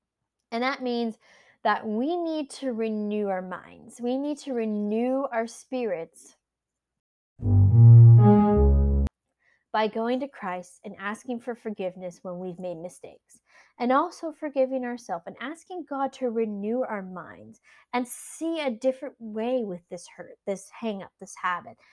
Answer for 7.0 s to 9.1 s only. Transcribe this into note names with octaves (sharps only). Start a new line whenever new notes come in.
G1
A#2
G#3
C#2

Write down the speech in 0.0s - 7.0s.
And that means that we need to renew our minds. We need to renew our spirits